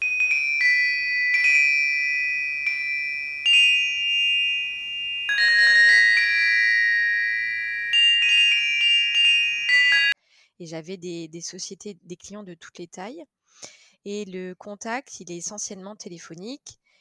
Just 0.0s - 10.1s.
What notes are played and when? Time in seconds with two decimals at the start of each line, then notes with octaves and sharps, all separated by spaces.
0.02 D#7
0.20 D#7
0.31 D7
0.61 B6
1.34 D7
1.44 D#7
1.55 D7
2.67 D7
3.46 F7
3.53 D#7
5.29 G#6
5.38 A#6
5.48 G#6
5.59 A#6
5.67 G#6
5.75 A#6
5.89 B6
6.17 D7
7.93 F7
8.22 D#7
8.29 F7
8.37 D#7
8.52 D7
8.81 F7
9.15 F7
9.25 D#7
9.69 B6
9.92 G#6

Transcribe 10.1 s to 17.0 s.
et j'avais des sociétés, des clients de toutes les tailles et le contact, il est essentiellement téléphonique